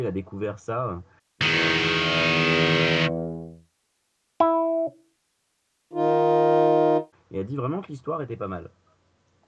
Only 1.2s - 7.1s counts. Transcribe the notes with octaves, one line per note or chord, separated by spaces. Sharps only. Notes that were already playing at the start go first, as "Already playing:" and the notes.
E2 D#3 F#4
E4
D#3 D#4 F4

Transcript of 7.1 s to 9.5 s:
Et a dit vraiment que l'histoire était pas mal.